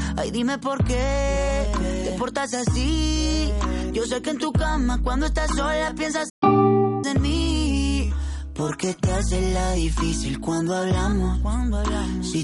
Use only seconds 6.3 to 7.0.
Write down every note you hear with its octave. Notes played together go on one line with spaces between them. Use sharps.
A#2 A3 D4 G4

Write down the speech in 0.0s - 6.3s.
Ay, dime por qué te portas así. Yo sé que en tu cama cuando estás sola piensas